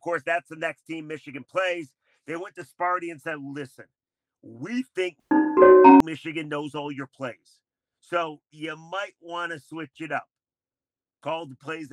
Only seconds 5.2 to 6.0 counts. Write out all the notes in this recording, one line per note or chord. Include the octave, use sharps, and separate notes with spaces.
D#4
F#4 C#5
C#4 A#5